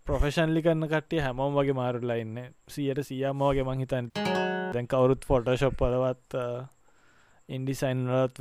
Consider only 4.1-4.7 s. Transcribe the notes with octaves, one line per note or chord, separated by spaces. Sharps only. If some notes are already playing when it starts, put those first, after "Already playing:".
G#3
F#3
F#4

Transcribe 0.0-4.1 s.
ප්‍රොෆෙෂන්ලි කරන්න කට්ටිය හැමෝම් වගේ මාරුලා ඉන්න. සියට සියමෝගේ මංහිතන්